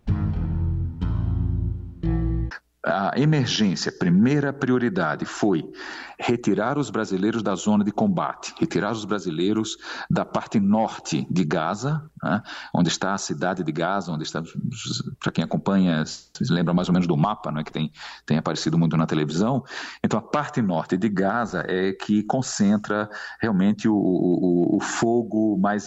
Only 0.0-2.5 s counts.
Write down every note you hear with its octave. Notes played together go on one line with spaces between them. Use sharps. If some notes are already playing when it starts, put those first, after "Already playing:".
G1 F2 G#2 D#3
F1 E2
A1 F2
A#1 E3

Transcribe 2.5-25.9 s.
a emergência, primeira prioridade foi retirar os brasileiros da zona de combate, retirar os brasileiros da parte norte de Gaza, né, onde está a cidade de Gaza, onde está, para quem acompanha, se lembra mais ou menos do mapa, né, que tem, tem aparecido muito na televisão. Então, a parte norte de Gaza é que concentra realmente o, o, o fogo mais